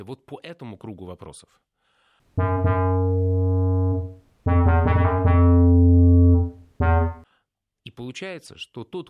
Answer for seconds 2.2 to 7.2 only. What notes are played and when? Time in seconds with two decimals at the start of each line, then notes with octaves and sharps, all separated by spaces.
2.38 F#2
2.64 F#2
4.46 F2
4.66 E2
4.85 F2
4.95 F2
5.04 F#2
5.25 F2
6.80 E2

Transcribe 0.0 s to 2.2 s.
вот по этому кругу вопросов.